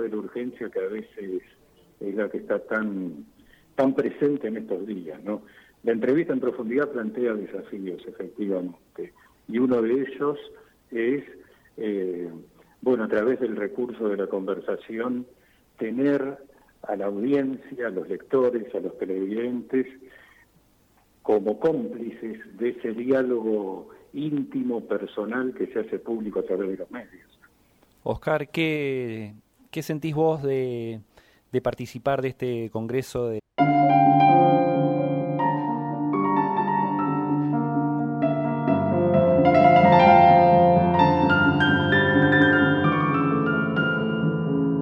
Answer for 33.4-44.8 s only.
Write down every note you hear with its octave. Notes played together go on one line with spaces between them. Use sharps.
D3 F5
C#4
G5
D3
G5
F3
D3
D3
C#4
D3
A#5
D3 A5
A#3
D4
G3 C#6
A#5
D3 A5
G3 A5
A#5
D4
E6
D3
D3
A#3
D3
A#3
D3 E5
A#3
G2 E5
F3
F2 E5
D3
F5
E5
F2 F5
F5
F2 A#5
A5
G5
F2 F5
F3
F2
F2
A#5
D3 A5
G2
F6
D3
G6
G2
G3 A6
D3
G6
A6
D3 G6
F6
D3
E3 D6
C#6
D6
C#3
E6
A3
F6
A3
E3 F6
A3
E3
C#3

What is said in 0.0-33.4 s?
de la urgencia que a veces es la que está tan, tan presente en estos días, ¿no? La entrevista en profundidad plantea desafíos, efectivamente, y uno de ellos es, eh, bueno, a través del recurso de la conversación, tener a la audiencia, a los lectores, a los televidentes, como cómplices de ese diálogo íntimo, personal que se hace público a través de los medios. Oscar, ¿qué, qué sentís vos de, de participar de este congreso de